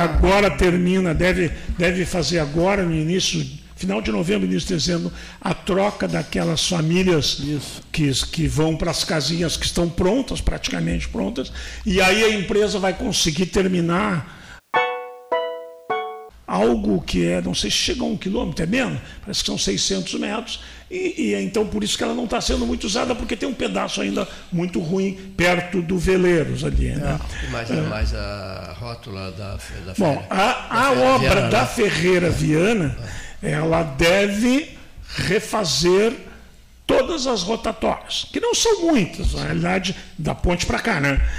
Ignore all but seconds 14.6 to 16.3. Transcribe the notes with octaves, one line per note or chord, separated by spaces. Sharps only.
B4 F#5 A5 C#6
B4 E5 B5
A4 F#5 C#6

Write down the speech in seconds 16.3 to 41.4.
algo que é, não sei se chega a um quilômetro, é menos, parece que são 600 metros, e, e então por isso que ela não está sendo muito usada, porque tem um pedaço ainda muito ruim perto do Veleiros ali. Né? É, mais, é. mais a rótula da, da Bom, a, a obra Viana, da né? Ferreira Viana, é. ela deve refazer todas as rotatórias, que não são muitas, na realidade, da ponte para cá, né?